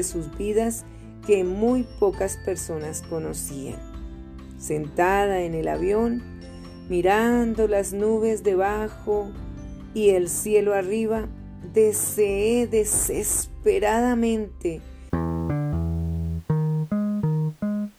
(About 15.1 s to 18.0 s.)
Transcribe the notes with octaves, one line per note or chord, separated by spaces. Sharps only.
E2
D3
E2
D#3
G#3
D#3
G#3